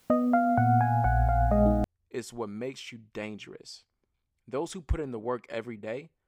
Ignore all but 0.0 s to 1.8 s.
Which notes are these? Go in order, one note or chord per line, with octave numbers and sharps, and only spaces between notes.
B3 D#5
F5
A#2 F#5
G#5
A#1 F#5
F5
G#3 D#5
D#4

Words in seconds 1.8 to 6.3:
is what makes you dangerous. Those who put in the work every day